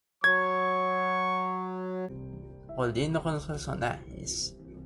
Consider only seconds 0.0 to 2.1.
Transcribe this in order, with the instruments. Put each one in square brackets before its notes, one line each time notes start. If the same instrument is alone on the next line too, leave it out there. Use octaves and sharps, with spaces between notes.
[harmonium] F#3 [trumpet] C#6 [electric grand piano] G#6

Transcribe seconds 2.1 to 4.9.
volviendo con los personajes.